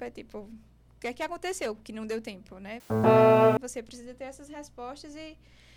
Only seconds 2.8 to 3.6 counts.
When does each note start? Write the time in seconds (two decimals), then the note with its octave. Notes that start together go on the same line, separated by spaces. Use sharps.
2.90 A2
3.03 B2 A3